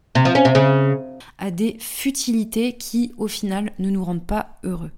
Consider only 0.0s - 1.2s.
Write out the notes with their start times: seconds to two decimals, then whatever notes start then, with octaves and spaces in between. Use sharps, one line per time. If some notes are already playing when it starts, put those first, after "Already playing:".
0.15 C3
0.25 F3
0.35 C#4
0.45 C3
0.55 C#3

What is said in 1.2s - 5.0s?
à des futilités qui au final ne nous rendent pas heureux.